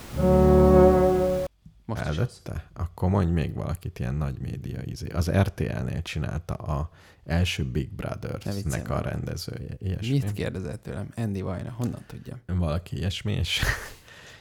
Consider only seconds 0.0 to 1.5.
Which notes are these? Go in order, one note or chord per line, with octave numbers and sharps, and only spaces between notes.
D2 F#3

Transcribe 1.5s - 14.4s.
Most is. Előtte? Akkor mondj még valakit, ilyen nagy média izé. Az RTL-nél csinálta a első Big Brothers-nek a rendezője. Ilyesmi. Mit kérdezett tőlem? Andy Vajna, honnan tudjam? Valaki ilyesmi, és